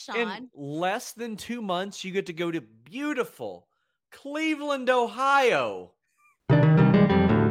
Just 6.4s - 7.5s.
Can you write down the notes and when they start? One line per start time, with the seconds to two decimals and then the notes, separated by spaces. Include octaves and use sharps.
6.49 C3 D#3 D4
6.63 D#3
6.77 G2 C3 D#3 G3
6.94 B1 E3 G3 G#3
7.10 F2 G3
7.29 D2 A2